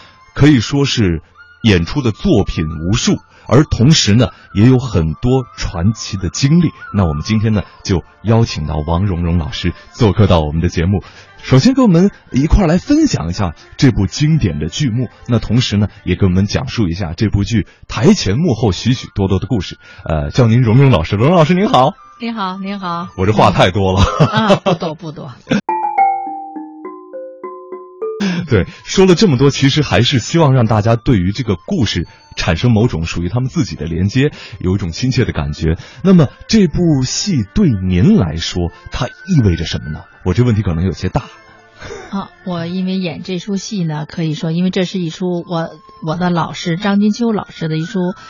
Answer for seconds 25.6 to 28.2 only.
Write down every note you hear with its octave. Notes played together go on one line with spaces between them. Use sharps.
F4 A5
G#5
B4 G5
D#4
D#4
F#4
C5
F#4
F#4
A4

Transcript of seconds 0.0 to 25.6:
可以说是演出的作品无数。而同时呢，也有很多传奇的经历。那我们今天呢，就邀请到王蓉蓉老师做客到我们的节目，首先跟我们一块儿来分享一下这部经典的剧目。那同时呢，也跟我们讲述一下这部剧台前幕后许许多多的故事。呃，叫您蓉蓉老师，蓉蓉老师您好。您好，您好，我这话太多了啊，不多不多。